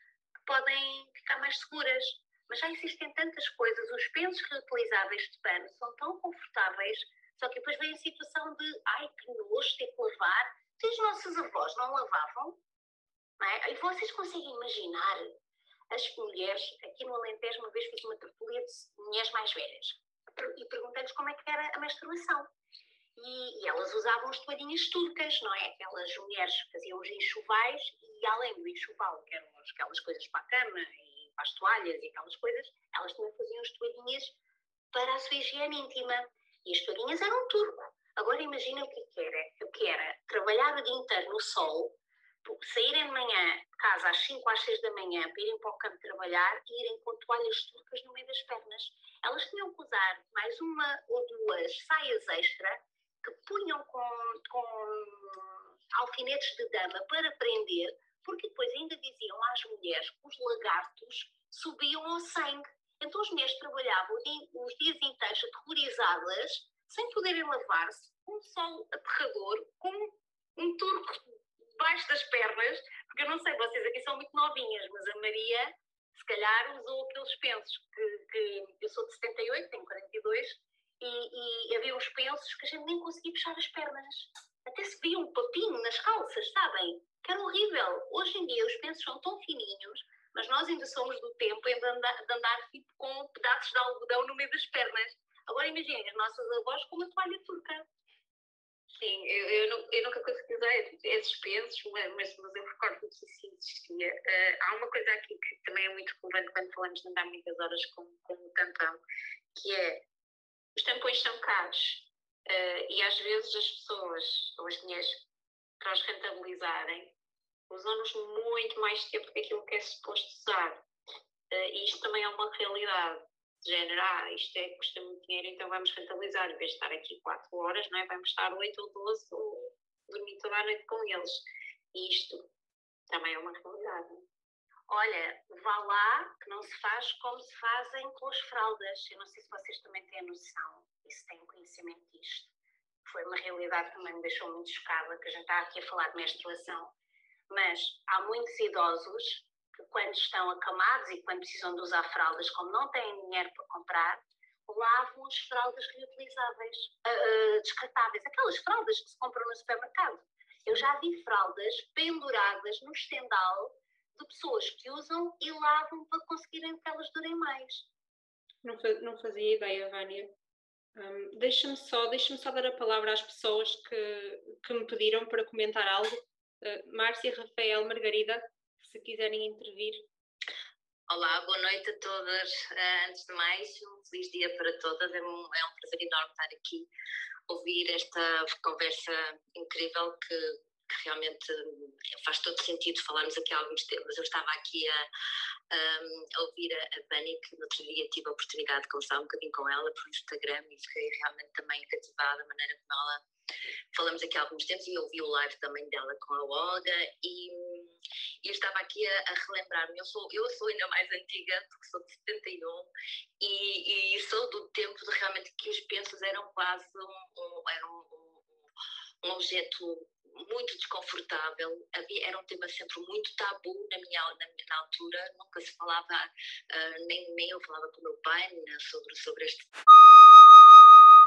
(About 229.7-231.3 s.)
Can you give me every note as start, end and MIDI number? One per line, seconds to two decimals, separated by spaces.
229.88 231.23 87